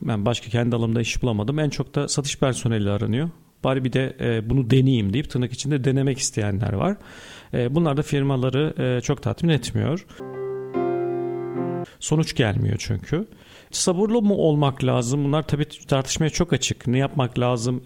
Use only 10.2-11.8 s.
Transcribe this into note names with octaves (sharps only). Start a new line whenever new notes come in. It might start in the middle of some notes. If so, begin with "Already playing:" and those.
Already playing: C3 G3 C4 G4
G4
C3 G3 C4 F4
C3 F3 C4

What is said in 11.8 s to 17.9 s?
Sonuç gelmiyor çünkü. Sabırlı mı olmak lazım? Bunlar tabii tartışmaya çok açık. Ne yapmak lazım?